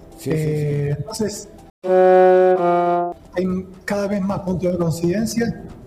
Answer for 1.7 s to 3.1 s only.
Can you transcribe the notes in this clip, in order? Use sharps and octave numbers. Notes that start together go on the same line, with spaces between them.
F#3
F3